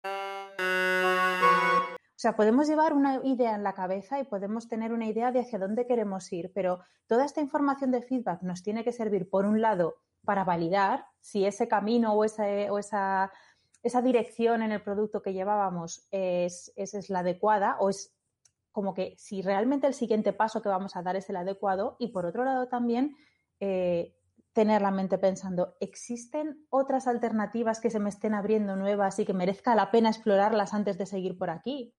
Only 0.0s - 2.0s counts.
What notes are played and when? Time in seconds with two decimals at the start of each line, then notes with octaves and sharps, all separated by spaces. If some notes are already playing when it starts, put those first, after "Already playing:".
0.04 G3
0.59 F#3
1.03 F#4
1.42 F3 B4 C#6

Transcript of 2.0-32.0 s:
O sea, podemos llevar una idea en la cabeza y podemos tener una idea de hacia dónde queremos ir, pero toda esta información de feedback nos tiene que servir, por un lado, para validar si ese camino o esa, o esa, esa dirección en el producto que llevábamos es, es, la adecuada o es como que si realmente el siguiente paso que vamos a dar es el adecuado y por otro lado también eh, tener la mente pensando, ¿existen otras alternativas que se me estén abriendo nuevas y que merezca la pena explorarlas antes de seguir por aquí?